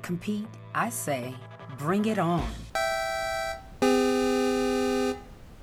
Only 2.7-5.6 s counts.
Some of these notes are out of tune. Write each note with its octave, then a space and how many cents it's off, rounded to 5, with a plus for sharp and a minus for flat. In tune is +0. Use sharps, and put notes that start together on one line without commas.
E5 +0 G5 -15
C4 -40 G#4 -40